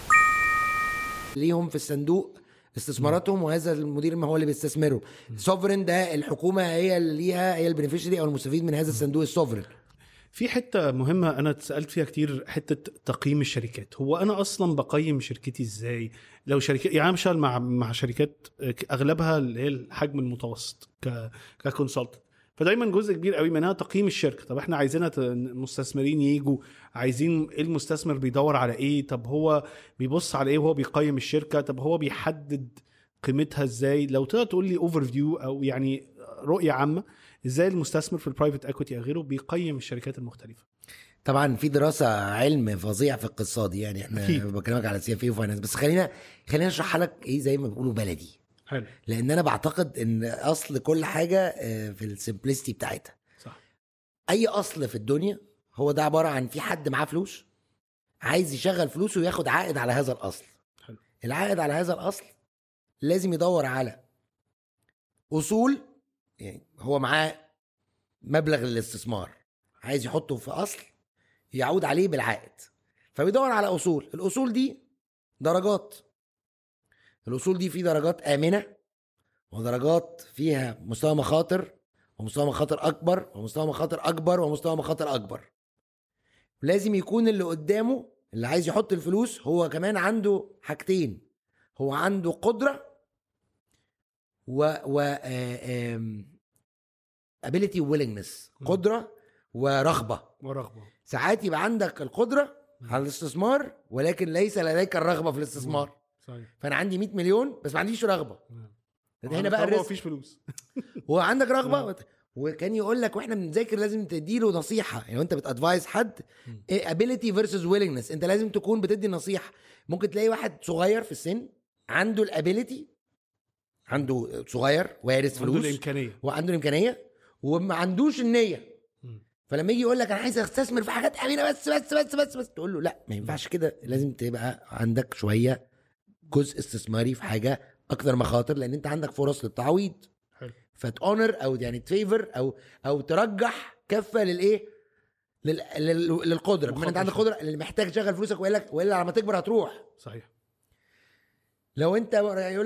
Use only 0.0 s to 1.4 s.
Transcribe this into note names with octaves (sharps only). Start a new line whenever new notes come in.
D#6 A#6 D7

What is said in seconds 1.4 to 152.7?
ليهم في الصندوق استثماراتهم وهذا المدير ما هو اللي بيستثمره. sovereign ده الحكومة هي اللي ليها هي ال beneficiary أو المستفيد من هذا الصندوق ال sovereign. في حتة مهمة أنا اتسألت فيها كتير حتة تقييم الشركات. هو أنا أصلا بقيم شركتي إزاي؟ لو شركات يعني مع مع شركات أغلبها اللي هي الحجم المتوسط ك ك consultant فدايما جزء كبير قوي منها تقييم الشركة. طب إحنا عايزينها مستثمرين يجوا عايزين إيه المستثمر بيدور على إيه؟ طب هو بيبص على إيه وهو بيقيم الشركة؟ طب هو بيحدد قيمتها إزاي؟ لو تقدر تقول لي overview أو يعني رؤية عامة إزاي المستثمر في ال private equity أو غيره بيقيم الشركات المختلفة؟ طبعا في دراسة علم فظيع في الاقتصاد يعني إحنا. بكلمك على CFA و finance بس خلينا خلينا أشرحها لك إيه زي ما بيقولوا بلدي. حلو. لأن أنا بعتقد ان اصل كل حاجة آه، في ال simplicity بتاعتها. صح. اي اصل في الدنيا هو ده عبارة عن في حد معاه فلوس عايز يشغل فلوسه وياخد عائد على هذا الأصل. حلو. العائد على هذا الأصل لازم يدور على أصول يعني هو معاه مبلغ للاستثمار عايز يحطه في أصل يعود عليه بالعائد. فبيدور على أصول. الأصول دي درجات. الأصول دي في درجات آمنة ودرجات فيها مستوى مخاطر ومستوى مخاطر أكبر ومستوى مخاطر أكبر ومستوى مخاطر أكبر. لازم يكون اللي قدامه اللي عايز يحط الفلوس هو كمان عنده حاجتين. هو عنده قدرة و و آه، ability willingness قدرة ورغبة. ورغبة. ساعات يبقى عندك القدرة على الاستثمار ولكن ليس لديك الرغبة في الاستثمار. صحيح. فأنا عندي 100 مليون بس ما عنديش رغبة. هنا بقى الرزق مفيش فلوس. هو عندك رغبة؟ وكان يقول لك وإحنا بنذاكر لازم تديله نصيحة. يعني انت بت advise حد؟ ability versus willingness انت لازم تكون بتدي نصيحة. ممكن تلاقي واحد صغير في السن عنده ال ability عنده صغير وارث عنده فلوس الإمكانية. وعنده الإمكانية وما عندوش النية. فلما يجي يقول لك أنا عايز أستثمر في حاجات امنه بس بس بس بس بس تقول له لا ما ينفعش كده. لازم تبقى عندك شوية جزء استثماري في حاجة أكثر مخاطر لأن أنت عندك فرص للتعويض. حلو. فتونر أو يعني تفيفر أو أو ترجح كفة للإيه؟ لل... لل... للقدرة. بما أنت عندك. قدرة اللي محتاج تشغل فلوسك والا والا لما تكبر هتروح. صحيح. لو أنت يقول